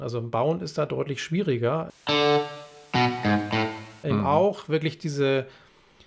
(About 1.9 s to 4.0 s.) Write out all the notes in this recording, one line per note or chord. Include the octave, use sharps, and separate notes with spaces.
D3
B2
G#2
A2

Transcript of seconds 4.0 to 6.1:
Mhm. auch wirklich diese,